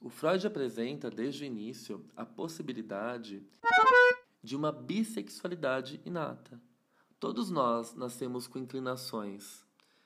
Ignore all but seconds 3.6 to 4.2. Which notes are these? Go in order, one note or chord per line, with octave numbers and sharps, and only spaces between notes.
A#4
F#5
A4
C5
B4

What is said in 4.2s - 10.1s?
de uma bissexualidade inata. Todos nós nascemos com inclinações